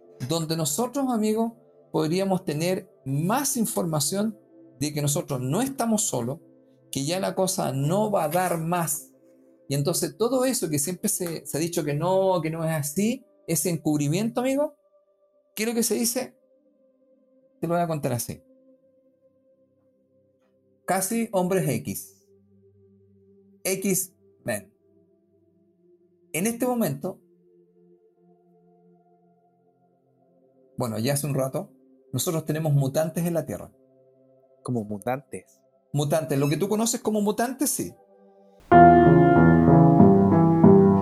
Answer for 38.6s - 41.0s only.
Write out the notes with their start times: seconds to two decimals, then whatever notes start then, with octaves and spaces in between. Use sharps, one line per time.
38.72 E2 F4
39.03 C#3 E3
39.36 E2
39.68 C#3 E3
39.99 G2
40.32 E3
40.64 G2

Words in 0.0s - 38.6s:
donde nosotros, amigos, podríamos tener más información de que nosotros no estamos solos, que ya la cosa no va a dar más y entonces todo eso que siempre se, ha dicho que no, que no es así, ese encubrimiento, amigo, ¿qué es lo que se dice? Te lo voy a contar así. Casi hombres X. X-Men. En este momento, bueno, ya hace un rato, nosotros tenemos mutantes en la Tierra. Como mutantes. Mutantes, lo que tú conoces como mutantes, sí.